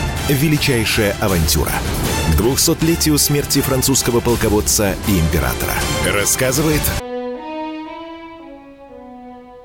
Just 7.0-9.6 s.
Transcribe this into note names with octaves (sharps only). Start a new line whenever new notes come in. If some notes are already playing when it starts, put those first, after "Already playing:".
Already playing: B3
D#4
E4
C#4
B3